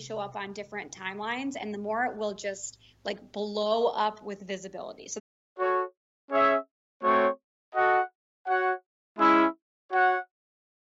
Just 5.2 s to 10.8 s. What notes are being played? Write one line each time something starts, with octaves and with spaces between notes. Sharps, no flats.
F#4 A4 C#5
C#4 G#4 C#5 E5
A3 C4 F#4 C#5
F#4 A4 D#5 F#5
F#4 C#5 F#5
G#3 C#4 E4
F#4 C#5 F#5